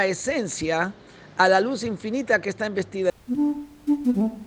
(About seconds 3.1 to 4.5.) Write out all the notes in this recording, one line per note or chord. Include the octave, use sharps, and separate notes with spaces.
B3
D4
D4
B3
G3
A3